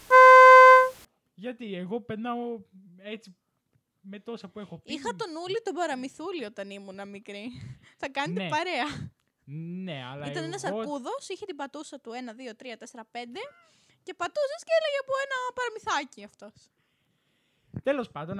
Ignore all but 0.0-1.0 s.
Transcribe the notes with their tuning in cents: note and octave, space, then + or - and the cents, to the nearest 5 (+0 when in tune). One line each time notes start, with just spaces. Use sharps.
C5 -25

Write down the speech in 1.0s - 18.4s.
Γιατί εγώ περνάω έτσι με τόσα που έχω πει. Είχα τον Ούλη τον παραμυθούλη όταν ήμουν μικρή. Θα κάνετε Ναι. παρέα. Ναι, αλλά Ήταν εγώ... ένας αρκούδος, είχε την πατούσα του 1, 2, 3, 4, 5 και πατούσες και έλεγε από ένα παραμυθάκι αυτός. Τέλος πάντων,